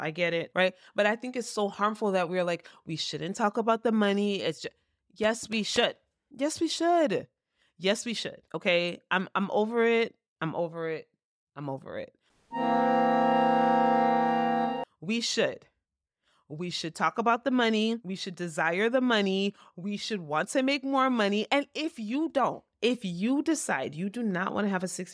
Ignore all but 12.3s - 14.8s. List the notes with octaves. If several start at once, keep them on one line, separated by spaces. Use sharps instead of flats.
E3 A#3 C4 A#5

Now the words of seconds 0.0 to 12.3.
I get it, right? But I think it's so harmful that we're like we shouldn't talk about the money. It's just yes, we should. Yes, we should. Yes, we should. Okay. I'm I'm over it. I'm over it. I'm over it.